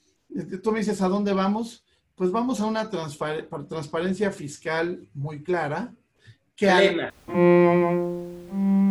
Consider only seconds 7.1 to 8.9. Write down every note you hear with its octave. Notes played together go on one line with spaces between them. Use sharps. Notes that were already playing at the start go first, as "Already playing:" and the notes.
F3
G3